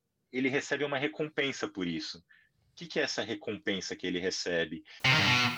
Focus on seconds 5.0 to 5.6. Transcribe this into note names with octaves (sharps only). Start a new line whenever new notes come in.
C3
D#3
G2
B2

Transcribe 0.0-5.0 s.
ele recebe uma recompensa por isso. O que, que, é essa recompensa que ele recebe?